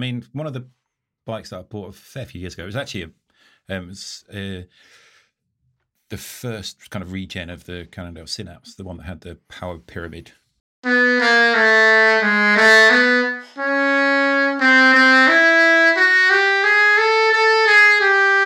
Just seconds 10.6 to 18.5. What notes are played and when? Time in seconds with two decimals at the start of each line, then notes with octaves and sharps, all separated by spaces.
10.85 B3
11.20 A#3
11.54 A3
12.22 G#3
12.56 A3
12.90 B3
13.58 C#4
14.60 C4
14.94 C4
15.28 E4
15.97 F#4
16.30 G4
16.63 G#4
16.98 A4
17.32 A4
17.67 G#4
18.01 G4